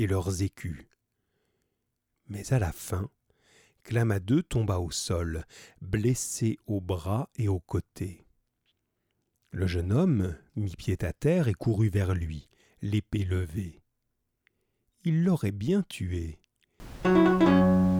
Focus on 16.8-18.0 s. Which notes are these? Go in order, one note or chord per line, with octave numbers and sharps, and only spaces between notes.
F#3 F#4
E4
F#4
E4
F#2 C#4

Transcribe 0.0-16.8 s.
leurs écus. Mais à la fin, Clamadeux tomba au sol, blessé au bras et au côté. Le jeune homme mit pied à terre et courut vers lui, l'épée levée. Il l'aurait bien tué.